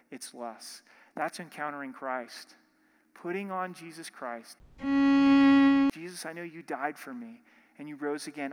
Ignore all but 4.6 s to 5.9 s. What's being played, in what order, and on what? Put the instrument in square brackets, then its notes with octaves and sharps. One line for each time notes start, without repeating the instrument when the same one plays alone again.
[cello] C#4